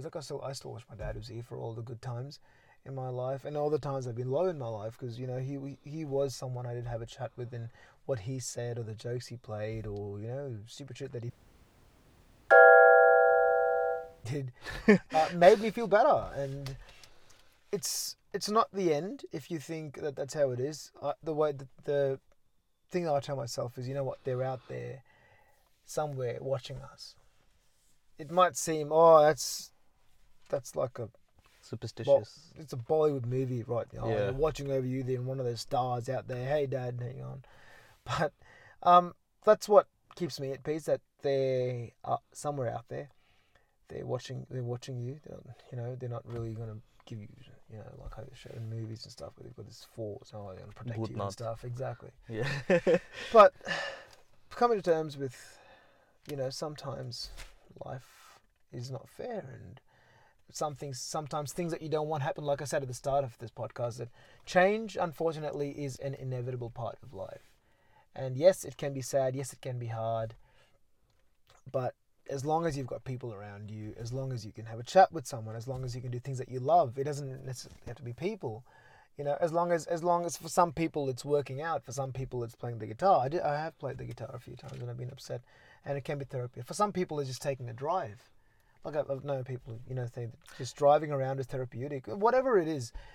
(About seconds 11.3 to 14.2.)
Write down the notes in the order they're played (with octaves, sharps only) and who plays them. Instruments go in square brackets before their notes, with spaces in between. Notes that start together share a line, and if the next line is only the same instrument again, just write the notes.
[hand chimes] B4 C#5 E5 G5 F6 G#6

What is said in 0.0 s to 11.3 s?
Like I still I still wish my dad was here for all the good times in my life and all the times I've been low in my life because you know he he was someone I did have a chat with and what he said or the jokes he played or you know stupid shit that he